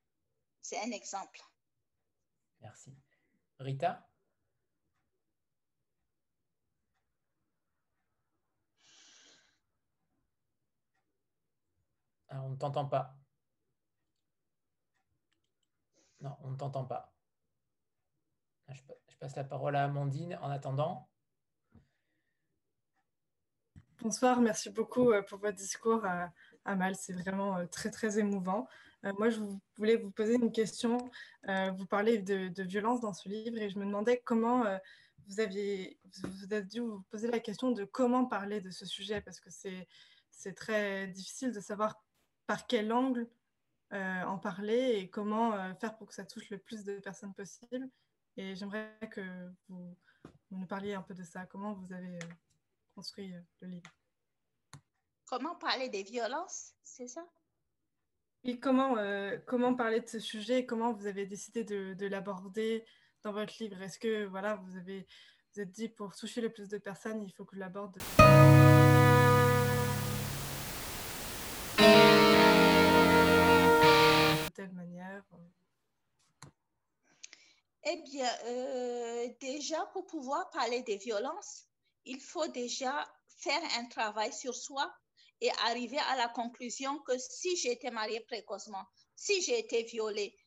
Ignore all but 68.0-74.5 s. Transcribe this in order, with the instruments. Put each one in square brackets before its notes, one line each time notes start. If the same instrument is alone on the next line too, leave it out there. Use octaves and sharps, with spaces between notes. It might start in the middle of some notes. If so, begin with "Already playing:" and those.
[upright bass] G#2 [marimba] C#3 [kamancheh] B3 [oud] D#4
[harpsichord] G#3 A3 [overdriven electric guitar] C4 [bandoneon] D#4
[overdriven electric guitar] D3 [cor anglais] A#4
[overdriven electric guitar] F2
D#3 D5